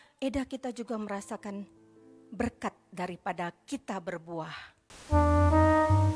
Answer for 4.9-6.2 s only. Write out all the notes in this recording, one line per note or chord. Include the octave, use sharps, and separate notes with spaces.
E2 D4
F2
E2
F2 D#4
G2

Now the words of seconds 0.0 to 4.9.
edak kita juga merasakan berkat daripada kita berbuah.